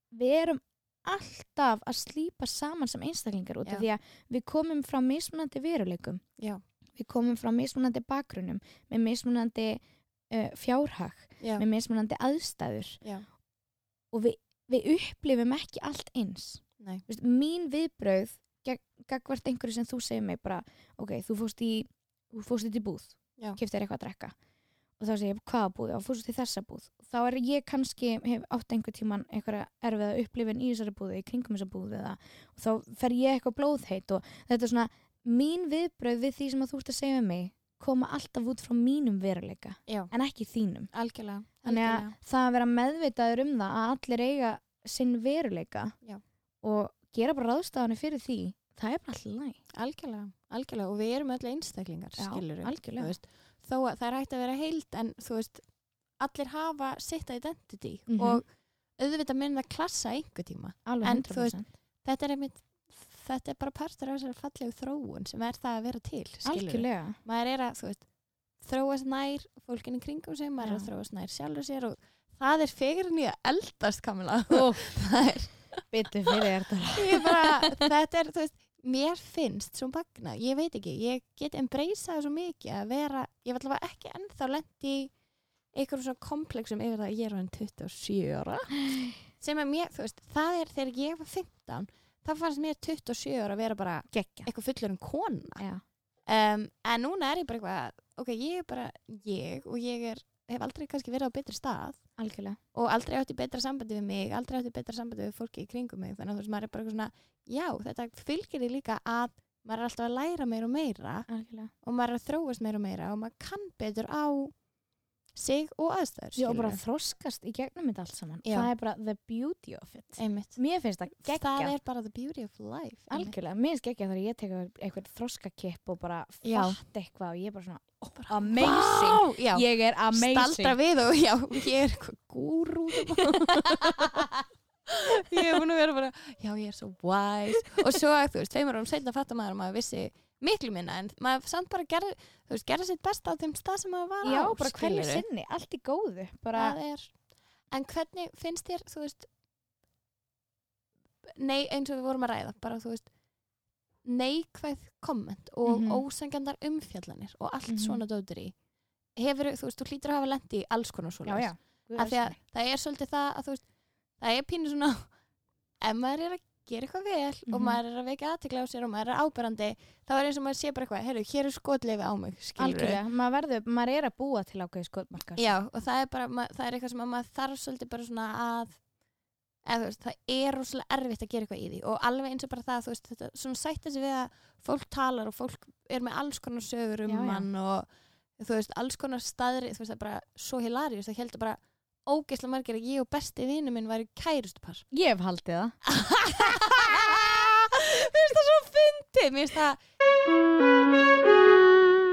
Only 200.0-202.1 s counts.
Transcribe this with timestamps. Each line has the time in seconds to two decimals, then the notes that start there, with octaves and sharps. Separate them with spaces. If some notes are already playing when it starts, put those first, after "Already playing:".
Already playing: C#5
200.28 E4
200.60 C#4 B4
200.94 C#5
201.26 F#4 G#4